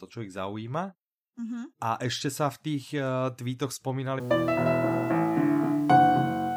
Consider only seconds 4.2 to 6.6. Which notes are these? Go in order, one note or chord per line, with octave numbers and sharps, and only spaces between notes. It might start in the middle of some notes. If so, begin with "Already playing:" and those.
Already playing: B2
E2 D5
E5
E1
E5
A1
A1
D3
D3
F#1 F#5
F#1